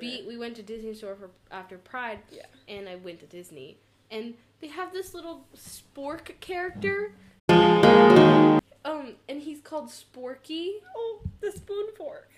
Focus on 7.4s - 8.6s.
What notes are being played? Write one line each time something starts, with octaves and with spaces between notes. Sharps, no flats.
F3 G#3
G#3 A#3
F#3
D#3 G#3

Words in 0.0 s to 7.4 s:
Be, we went to Disney Store for after Pride, Yeah. and I went to Disney, and they have this little spork character,